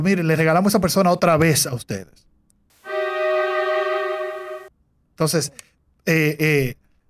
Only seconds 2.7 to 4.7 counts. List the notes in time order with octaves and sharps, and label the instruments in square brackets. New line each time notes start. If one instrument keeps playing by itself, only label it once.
[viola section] F#4 G4 D#5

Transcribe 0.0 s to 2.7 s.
Miren, le regalamos a esa persona otra vez a ustedes.